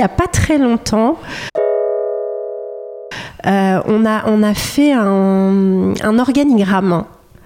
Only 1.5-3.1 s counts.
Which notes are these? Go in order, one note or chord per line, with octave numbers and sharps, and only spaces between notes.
G#4 B4 C#5 D#5 E5